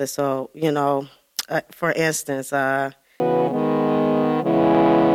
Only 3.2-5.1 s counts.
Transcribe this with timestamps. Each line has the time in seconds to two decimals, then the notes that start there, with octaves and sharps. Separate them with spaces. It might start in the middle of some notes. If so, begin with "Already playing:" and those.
Already playing: C#3 E3 B3 F#4 B4
3.50 D#3 G#3 B3
4.43 C#3 E3 G#3 B3 E4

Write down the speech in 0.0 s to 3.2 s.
So, you know, uh, for instance, uh,